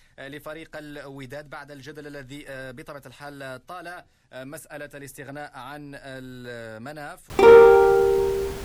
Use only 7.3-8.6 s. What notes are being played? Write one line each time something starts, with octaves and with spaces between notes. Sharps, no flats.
G4 A#4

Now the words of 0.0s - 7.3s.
لفريق الوداد بعد الجدل الذي بطبيعة الحال طال مسألة الاستغناء عن المناف